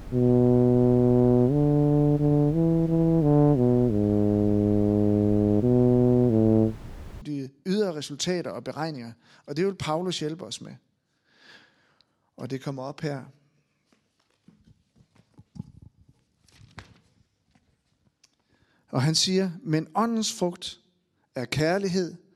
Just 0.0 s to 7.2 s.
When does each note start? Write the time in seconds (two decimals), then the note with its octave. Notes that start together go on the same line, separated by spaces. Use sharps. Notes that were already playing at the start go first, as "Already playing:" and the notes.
0.13 B2
1.51 D3
2.20 D3
2.54 E3
2.88 E3
3.22 D3
3.56 B2
3.91 G#2
5.63 B2
6.30 A2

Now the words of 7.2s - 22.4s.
de ydre resultater og beregninger. Og det vil Paulus hjælpe os med. Og det kommer op her. Og han siger, men åndens frugt er kærlighed,